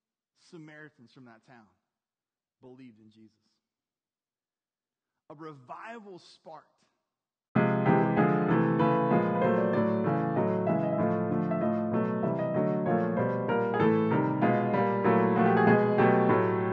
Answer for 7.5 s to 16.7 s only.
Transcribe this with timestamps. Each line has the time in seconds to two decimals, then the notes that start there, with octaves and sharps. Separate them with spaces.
7.55 C3 F3 G#3
7.85 C3 E3 G#3 G4
8.02 G4
8.17 D3 F3 G#3 G#4
8.48 C3 E3 A3 A4
8.79 C#3 E3 A3 B4
9.10 A#2 F3 G#3
9.35 B4
9.41 A#2 F#3 A3 C5
9.58 D5
9.73 A2 F#3 A3 D5
10.04 C#3 E3 A3
10.36 A2 F#3 A3 D#5
10.67 C#3 E3 G#3 E5
10.83 D#5
10.92 E5
10.98 A2 F3 A3 D#5
11.30 D3 F3 A3
11.51 E5
11.61 A2 F3 A3 D#5
11.91 B2 F#3 A3
12.23 C3 E3 G3 E5
12.39 D#5
12.54 D3 F#3 A3 D#5
12.86 A#2 F3 A3 C#5
13.17 B2 G3 C5
13.48 A#2 G3 A#4
13.74 G#4
13.80 A2 E3 A3 A4
14.11 C3 D#3 G3 A#4
14.41 B2 G#3 F4
14.73 A#2 G3
15.04 A#2 F#3 A3 E4
15.36 A#2 F3 A3 F#4
15.46 G4
15.57 G#4
15.67 B2 G#3 G#4
15.98 B2 F#3 A3 G4
16.29 A2 F#3 A3